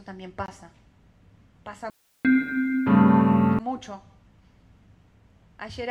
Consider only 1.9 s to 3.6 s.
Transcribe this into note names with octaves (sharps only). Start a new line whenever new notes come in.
C4
G2 C#3 A3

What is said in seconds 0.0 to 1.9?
también pasa. Pasa